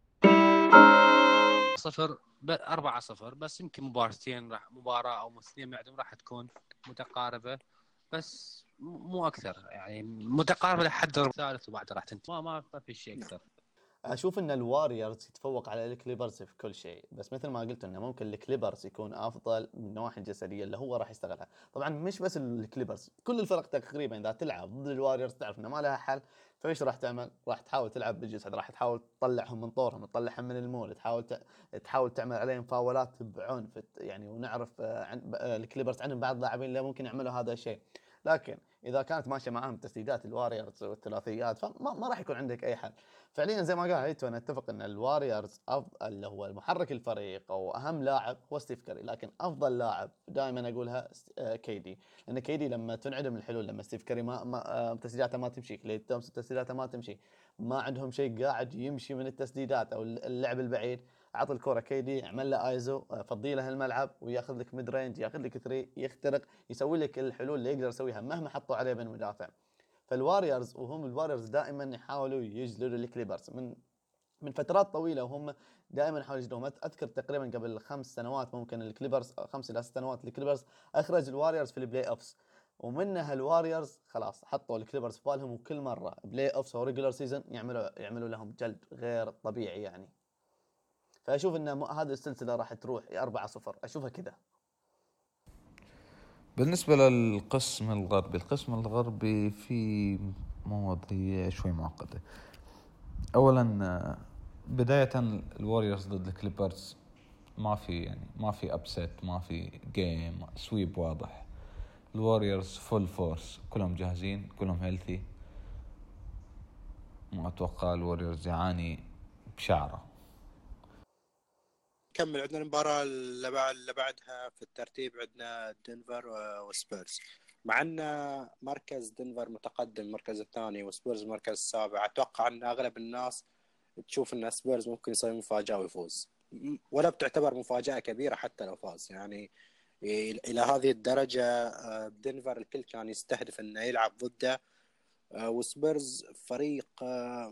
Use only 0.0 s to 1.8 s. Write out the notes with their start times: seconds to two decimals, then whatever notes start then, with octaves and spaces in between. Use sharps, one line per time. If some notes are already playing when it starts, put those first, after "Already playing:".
0.24 G3 E4 C#7 F7
0.72 G#3 C#4 D#4 C5 A#5 E6 F6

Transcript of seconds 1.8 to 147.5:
0 4 0 بس يمكن مباراتين راح مباراة أو اثنين عندهم راح تكون متقاربة. بس مو أكثر. يعني متقاربة لحد الثالث وبعدها راح تنتهي. ما ما في شيء أكثر. أشوف إن الواريورز يتفوق على الكليبرز في كل شيء بس مثل ما قلت إنه ممكن الكليبرز يكون أفضل من النواحي الجسدية اللي هو راح يستغلها طبعا مش بس الكليبرز كل الفرق تقريبا إذا تلعب ضد الواريورز تعرف إنه ما لها حل فإيش راح تعمل راح تحاول تلعب بالجسد راح تحاول تطلعهم من طورهم تطلعهم من المود تحاول. تحاول تعمل عليهم فاولات بعنف يعني ونعرف آه، عن آه، الكليبرز عندهم بعض اللاعبين اللي ممكن يعملوا هذا الشيء لكن إذا كانت ماشية معاهم تسديدات الواريورز والثلاثيات فما ما راح يكون عندك أي حل. فعليا زي ما قال عليتو أنا أتفق إن الواريورز أفضل اللي هو المحرك الفريق أو أهم لاعب هو ستيف كاري لكن أفضل لاعب دائما أقولها كيدي لأن كيدي لما تنعدم الحلول لما ستيف كاري ما, ما آه، تسديداته ما تمشي كلاي تسديداته ما تمشي ما عندهم شيء قاعد يمشي من التسديدات أو اللعب البعيد. اعط الكره كيدي اعمل له ايزو آه، فضي له الملعب وياخذ لك mid-range ياخذ لك three يخترق يسوي لك الحلول اللي يقدر يسويها مهما حطوا عليه من مدافع فالواريورز وهم الواريورز دائما يحاولوا يجلدوا الكليبرز من من فترات طويلة وهم دائما يحاولوا يجلدوهم. أذكر تقريبا قبل خمس سنوات ممكن الكليبرز خمس إلى ست سنوات الكليبرز أخرج الواريورز في ال playoffs ومنها الواريورز خلاص حطوا الكليبرز في بالهم وكل مرة playoffs أو regular season يعملوا يعملوا لهم جلد غير طبيعي يعني. فأشوف إن هذه السلسلة راح تروح 4 0 أشوفها كذا. بالنسبة للقسم الغربي القسم الغربي في مواضيع شوي معقدة. أولا بداية الواريورز ضد الكليبرز ما في يعني ما في upset ما في game sweep واضح. الوريورز full force كلهم جاهزين كلهم healthy ما أتوقع الوريورز يعاني بشعره. كمل عندنا المباراة اللي بعد اللي بعدها في الترتيب عندنا دنفر وسبيرز. مع إن مركز دنفر متقدم المركز الثاني وسبيرز المركز السابع. أتوقع إن أغلب الناس تشوف إن سبيرز ممكن يسوي مفاجأة ويفوز. ولا بتعتبر مفاجأة كبيرة حتى لو فاز. يعني إلى هذه الدرجة آه، دنفر الكل كان يستهدف إنه يلعب ضده. آه، وسبيرز فريق آه،